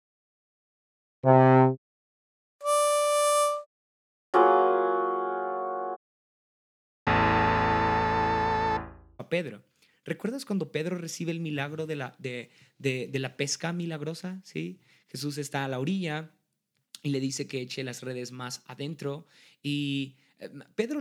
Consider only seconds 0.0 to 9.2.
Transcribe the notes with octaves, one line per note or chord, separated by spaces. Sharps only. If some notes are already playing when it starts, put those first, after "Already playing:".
C3
D5
F#3 A#3 F4 G#4
A1 E2 A4